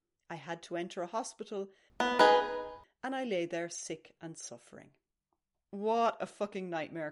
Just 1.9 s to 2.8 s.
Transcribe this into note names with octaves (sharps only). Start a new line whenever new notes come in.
B3
D#4 G#4 B4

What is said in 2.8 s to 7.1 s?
and I lay there sick and suffering. What a fucking nightmare.